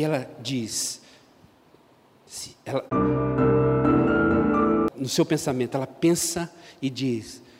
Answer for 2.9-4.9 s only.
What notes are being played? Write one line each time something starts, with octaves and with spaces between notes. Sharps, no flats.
C2 C3 G3 D4 D6
C2 C3 G3 D4 E6
E2 E3 A3 D4 E6
F6
E2 E3 A3 D4 E6
D6